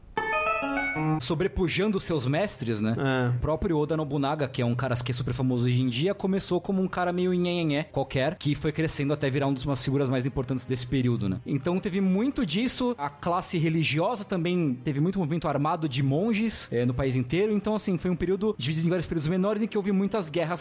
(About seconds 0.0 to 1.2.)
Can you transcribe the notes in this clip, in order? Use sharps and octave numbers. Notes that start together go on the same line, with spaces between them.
A4
D#5
E5
C#4
F#5
D#3